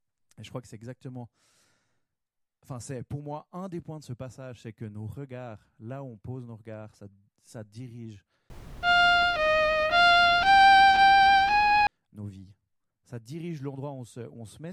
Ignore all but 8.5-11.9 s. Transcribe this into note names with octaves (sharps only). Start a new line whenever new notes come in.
F5
D#5
F5
G5
G5
G#5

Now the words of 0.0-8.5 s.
Et je crois que c'est exactement enfin c'est pour moi un des points de ce passage, c'est que nos regards, là où on pose nos regards, ça, dirige